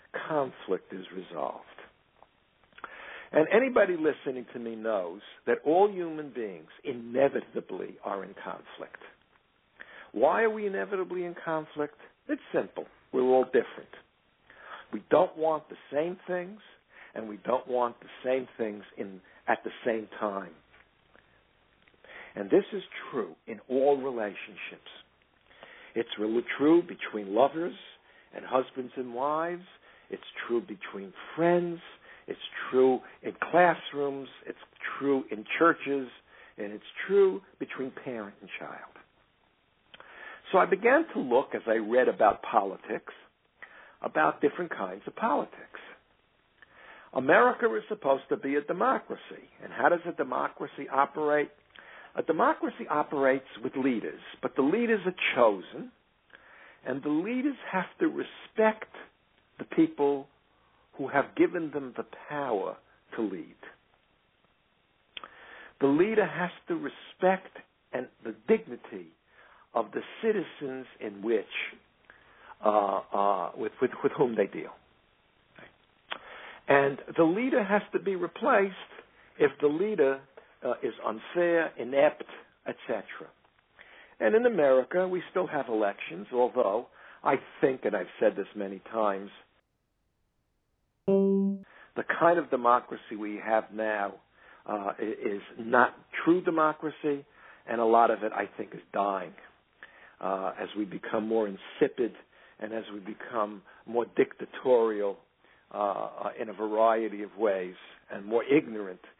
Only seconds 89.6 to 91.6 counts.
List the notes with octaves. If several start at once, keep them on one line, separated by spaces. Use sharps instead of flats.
G3